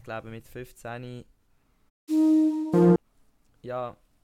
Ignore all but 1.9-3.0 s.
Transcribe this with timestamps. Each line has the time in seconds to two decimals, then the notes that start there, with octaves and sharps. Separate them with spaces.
2.09 D#4
2.74 F3 A#4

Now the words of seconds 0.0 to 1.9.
glaube mit 15,